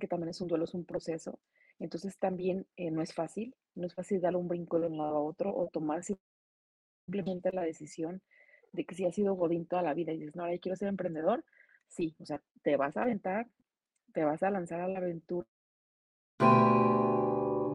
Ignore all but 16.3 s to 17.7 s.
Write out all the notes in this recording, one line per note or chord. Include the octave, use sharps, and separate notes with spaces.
D2 B2 G4 G5 G#5